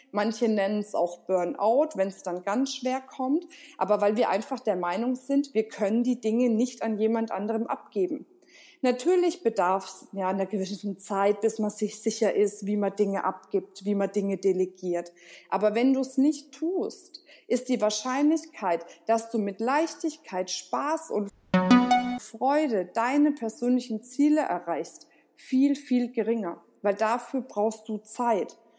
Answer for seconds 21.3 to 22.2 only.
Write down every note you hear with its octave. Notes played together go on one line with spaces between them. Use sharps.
F#3
B3
F#5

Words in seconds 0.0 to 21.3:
Manche nennen es auch Burnout, wenn es dann ganz schwer kommt. Aber weil wir einfach der Meinung sind, wir können die Dinge nicht an jemand anderem abgeben. Natürlich bedarf es ja einer gewissen Zeit, bis man sich sicher ist, wie man Dinge abgibt, wie man Dinge delegiert. Aber wenn du es nicht tust, ist die Wahrscheinlichkeit, dass du mit Leichtigkeit, Spaß und